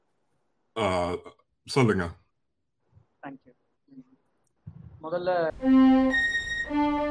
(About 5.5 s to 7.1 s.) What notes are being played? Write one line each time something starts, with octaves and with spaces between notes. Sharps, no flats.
C4
A#6
D4